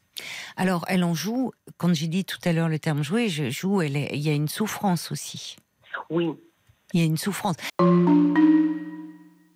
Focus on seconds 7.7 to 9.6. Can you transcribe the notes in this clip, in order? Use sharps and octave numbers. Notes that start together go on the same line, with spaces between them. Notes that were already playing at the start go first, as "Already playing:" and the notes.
F3 F4
D4
D#4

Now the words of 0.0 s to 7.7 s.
Alors, elle en joue, quand j'ai dit tout à l'heure le terme jouer, je joue, elle est- il y a une souffrance aussi. Oui. Il y a une souffrance.